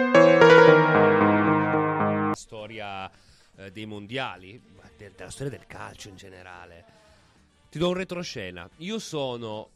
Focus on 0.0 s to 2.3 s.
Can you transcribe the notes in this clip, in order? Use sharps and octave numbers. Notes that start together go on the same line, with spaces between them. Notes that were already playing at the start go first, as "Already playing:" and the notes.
Already playing: B3 C5
E3 C#5
E3 A#4
B4
A#4
D#3
G#2
G#2
D#3
D#3
G#2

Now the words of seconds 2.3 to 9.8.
storia eh, dei mondiali, de- della storia del calcio in generale. Ti do un retroscena. Io sono